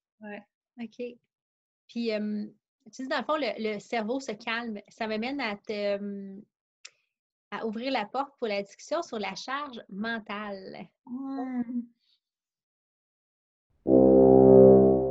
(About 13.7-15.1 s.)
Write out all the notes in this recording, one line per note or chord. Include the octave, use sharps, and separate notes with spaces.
C2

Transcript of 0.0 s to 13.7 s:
ouais. OK. Puis, tu dis, dans le fond, le, cerveau se calme. Ça m'amène à te, à ouvrir la porte pour la discussion sur la charge mentale. Mmh.